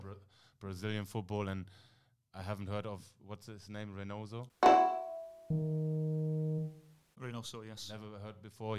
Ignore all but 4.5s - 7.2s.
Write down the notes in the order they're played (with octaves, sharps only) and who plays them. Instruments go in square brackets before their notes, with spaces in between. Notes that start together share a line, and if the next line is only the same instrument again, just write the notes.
[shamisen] E4 F#4
[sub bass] D#3